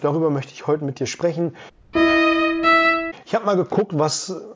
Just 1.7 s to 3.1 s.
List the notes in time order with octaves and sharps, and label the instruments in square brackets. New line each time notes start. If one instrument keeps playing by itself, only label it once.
[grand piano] E4 [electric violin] D#5
[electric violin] E5